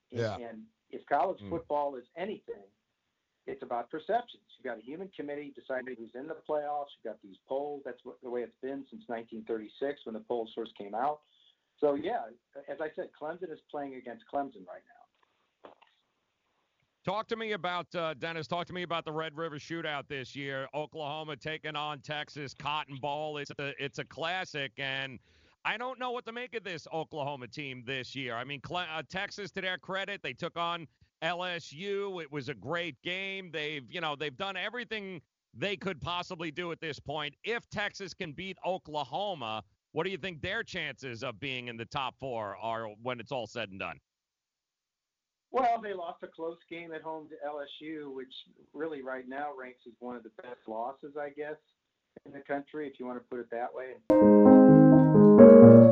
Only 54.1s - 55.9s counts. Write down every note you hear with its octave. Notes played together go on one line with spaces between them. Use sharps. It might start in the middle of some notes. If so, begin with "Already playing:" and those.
Already playing: D#4 C5
G#3
C4
D#3
D#4
G#3
A#3 C#5
A#2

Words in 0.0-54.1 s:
And, yeah. and if college Mm. football is anything, it's about perceptions. You've got a human committee deciding who's in the playoffs. You've got these polls. That's what, the way it's been since 1936 when the polls first came out. So yeah, as I said, Clemson is playing against Clemson right now. Talk to me about uh, Dennis. Talk to me about the Red River Shootout this year. Oklahoma taking on Texas Cotton Bowl. It's a it's a classic, and I don't know what to make of this Oklahoma team this year. I mean, uh, Texas, to their credit, they took on LSU. It was a great game. They've you know they've done everything they could possibly do at this point. If Texas can beat Oklahoma, what do you think their chances of being in the top four are when it's all said and done? Well, they lost a close game at home to LSU, which really right now ranks as one of the best losses, I guess, in the country, if you want to put it that way,